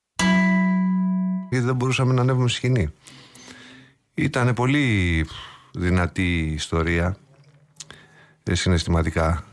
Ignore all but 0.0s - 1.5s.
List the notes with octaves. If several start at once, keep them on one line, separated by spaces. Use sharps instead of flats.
F#3 E4